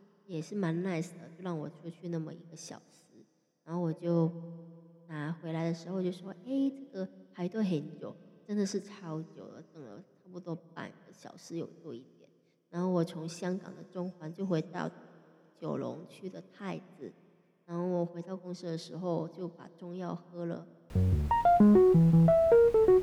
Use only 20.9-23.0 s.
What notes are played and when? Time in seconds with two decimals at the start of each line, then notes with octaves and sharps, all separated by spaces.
20.95 F#2
21.12 D2
21.31 A#5
21.45 F5
21.60 G#3
21.75 F#4
21.94 E3
22.13 E3
22.28 E5
22.52 A#4
22.74 A4
22.88 F#4